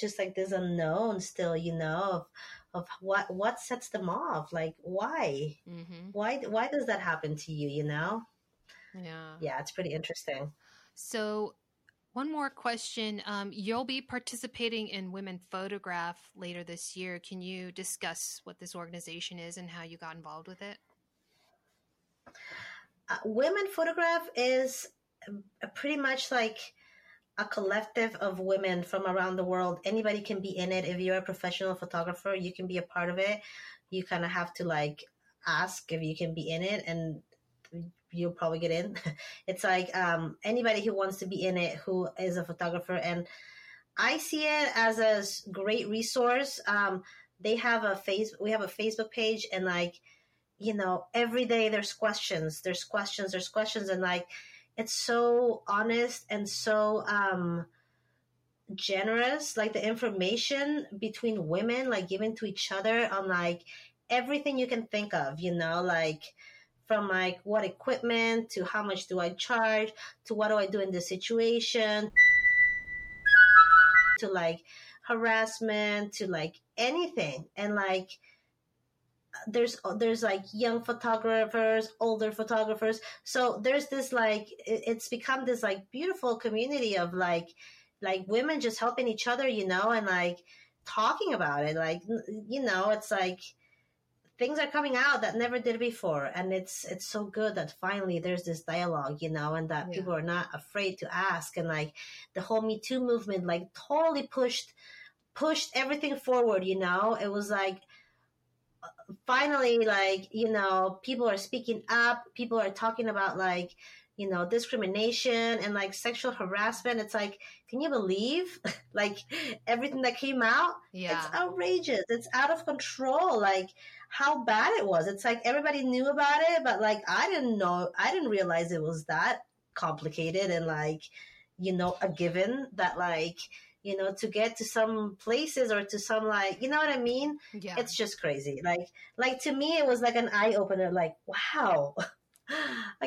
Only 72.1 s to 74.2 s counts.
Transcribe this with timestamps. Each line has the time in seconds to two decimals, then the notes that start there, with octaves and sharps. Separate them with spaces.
72.17 B6
73.26 G#6
73.36 F#6
73.55 E6
73.71 E6
73.75 F#6
73.95 B6